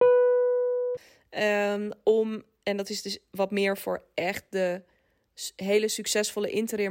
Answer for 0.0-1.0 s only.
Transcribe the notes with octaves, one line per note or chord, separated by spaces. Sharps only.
B4